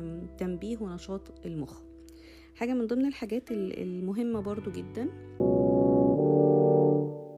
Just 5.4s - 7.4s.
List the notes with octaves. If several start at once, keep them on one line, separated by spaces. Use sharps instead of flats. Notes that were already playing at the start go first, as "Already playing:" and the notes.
Already playing: C#2 B2 F#3 C#4
D3 F#3 A#3 D4 G4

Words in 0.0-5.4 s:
تنبيه ونشاط المخ. حاجة من ضمن الحاجات المهمة برضو جدا